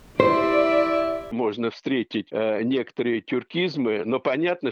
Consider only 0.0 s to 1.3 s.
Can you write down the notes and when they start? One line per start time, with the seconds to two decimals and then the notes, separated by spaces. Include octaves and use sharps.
0.20 E4 G4 C5 D5 E5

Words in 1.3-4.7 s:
можно встретить некоторые тюркизмы, но понятно,